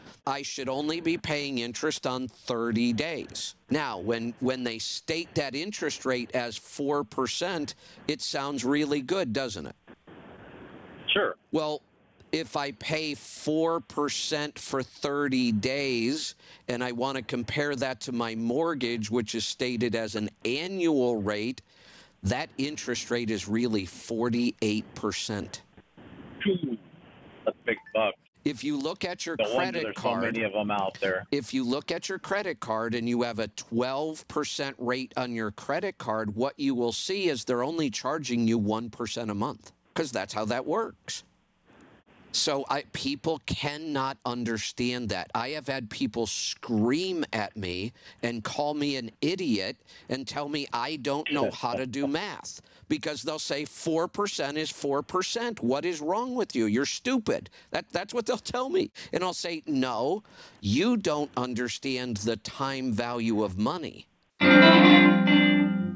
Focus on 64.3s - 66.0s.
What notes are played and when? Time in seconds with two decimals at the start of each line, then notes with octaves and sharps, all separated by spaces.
64.41 G2 F3 C4 D4
64.51 D4
64.62 E4
64.73 D4 F4
64.85 D4 F4
65.27 D4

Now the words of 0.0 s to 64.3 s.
I should only be paying interest on 30 days. Now, when when they state that interest rate as 4%, it sounds really good, doesn't it? Sure. Well, if I pay 4% for 30 days and I want to compare that to my mortgage, which is stated as an annual rate, that interest rate is really 48%. That's big bucks. If you look at your No credit so card, many of them out there. if you look at your credit card and you have a 12% rate on your credit card, what you will see is they're only charging you 1% a month because that's how that works. So I, people cannot understand that. I have had people scream at me and call me an idiot and tell me I don't know how to do math because they'll say 4% is 4%. What is wrong with you? You're stupid. That, that's what they'll tell me. And I'll say, no, you don't understand the time value of money.